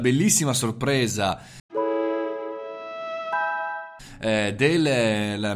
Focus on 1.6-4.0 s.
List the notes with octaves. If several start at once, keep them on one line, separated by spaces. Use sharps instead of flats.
E4 G#4 A4 C#5 B5
E5
G#5 B5 G6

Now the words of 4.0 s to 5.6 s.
eh, della